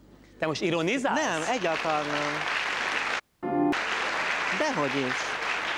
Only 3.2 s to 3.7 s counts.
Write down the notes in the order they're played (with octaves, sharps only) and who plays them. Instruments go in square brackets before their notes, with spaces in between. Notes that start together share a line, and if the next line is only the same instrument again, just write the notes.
[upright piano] D3 F3 C4 G4 [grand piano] D4 F4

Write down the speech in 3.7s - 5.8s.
Dehogy is.